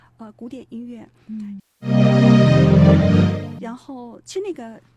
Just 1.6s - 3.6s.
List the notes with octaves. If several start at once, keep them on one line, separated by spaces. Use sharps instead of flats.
C3 G3 A#3 D#5
C3 G3 A#3
F2 C3 D#3 G3
F2 C3 D#3 G3 D5
G2 D3 F3 A#3 D#5